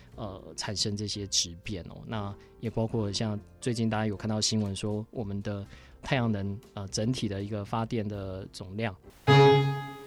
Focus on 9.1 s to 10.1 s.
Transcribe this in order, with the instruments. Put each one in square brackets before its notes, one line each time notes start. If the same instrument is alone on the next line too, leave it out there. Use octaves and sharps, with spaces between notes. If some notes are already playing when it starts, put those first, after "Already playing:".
[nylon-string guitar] C#3 [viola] G#4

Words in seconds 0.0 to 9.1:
呃，产生这些质变哦。那也包括像最近大家有看到新闻说，我们的太阳能呃整体的一个发电的总量。